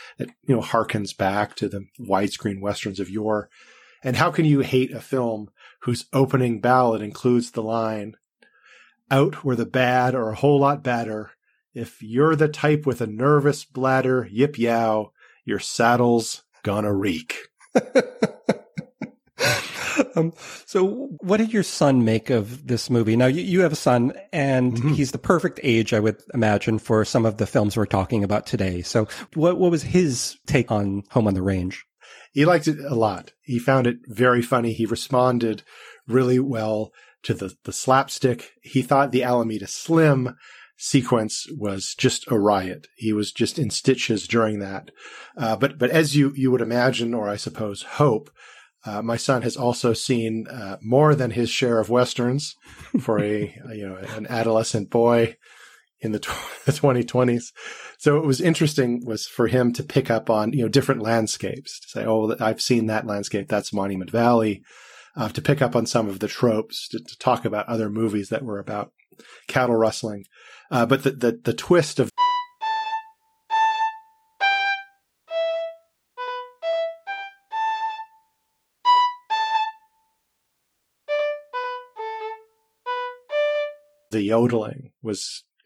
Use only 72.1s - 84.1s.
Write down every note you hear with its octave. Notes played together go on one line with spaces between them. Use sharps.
B5
A5
A5
G5
E5
B4
E5
G5
A5
B5
A5
D5
B4
A4
B4
D5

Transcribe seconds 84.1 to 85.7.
the yodeling was